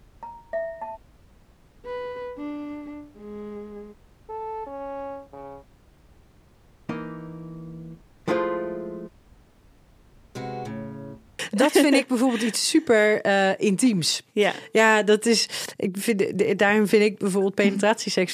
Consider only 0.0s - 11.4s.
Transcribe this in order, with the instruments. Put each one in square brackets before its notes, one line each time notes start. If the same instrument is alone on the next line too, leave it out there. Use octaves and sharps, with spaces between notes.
[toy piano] A#5
E5
A5
[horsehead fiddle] B4
D4
G#3
[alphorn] A4
C#4
C#3
[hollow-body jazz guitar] E3 A#3 D#4
F3 G#3 A3 E4 F4 C5
[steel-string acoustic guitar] C3 G#3 B3 F#4
A2 C#3